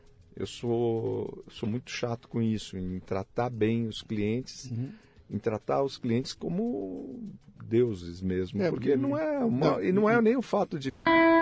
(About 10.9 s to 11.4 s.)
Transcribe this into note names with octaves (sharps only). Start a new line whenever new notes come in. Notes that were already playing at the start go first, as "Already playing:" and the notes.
E4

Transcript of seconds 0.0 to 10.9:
Eu sou, sou muito chato com isso, em tratar bem os clientes, uhum. em tratar os clientes como deuses mesmo, é, porque não é uma, não, e não é nem o fato de